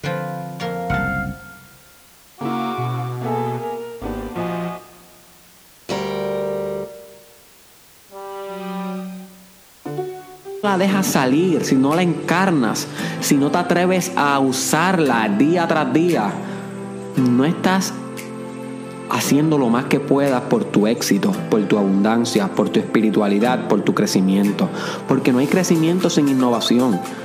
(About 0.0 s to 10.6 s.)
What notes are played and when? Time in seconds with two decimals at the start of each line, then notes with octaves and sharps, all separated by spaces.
0.03 D3 F3 C4 B4
0.60 F2 A#3 A#4
0.90 F#1 C2 F5 F#5 A5
2.41 C#3 A#3 E4 F#4 D6
2.78 B2
3.21 A#3 B3 G#4 A4 E5
3.60 A#4
4.02 G#1 A#3 B3 D4 G4
4.36 A#1 F3 F#4 D#5 G#5
5.89 D2 G3 A#4
8.12 G3
8.45 F#3 G5 D#6
9.85 D3
9.97 F#4
10.45 G4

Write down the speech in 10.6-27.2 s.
la dejas salir, si no la encarnas, si no te atreves a usarla día tras día, no estás haciendo lo más que puedas por tu éxito, por tu abundancia, por tu espiritualidad, por tu crecimiento. Porque no hay crecimiento sin innovación.